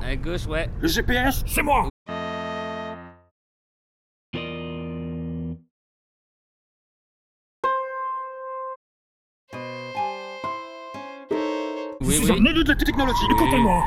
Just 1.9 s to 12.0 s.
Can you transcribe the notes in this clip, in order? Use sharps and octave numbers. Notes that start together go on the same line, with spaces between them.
F2 A3 D#5
E2 F4 A#4 D5 D#5
C5
B2 C5 D#5
G3 G#5 A5
E4 C6
C#4
D#4 E4 A4 A#4 C5 C#5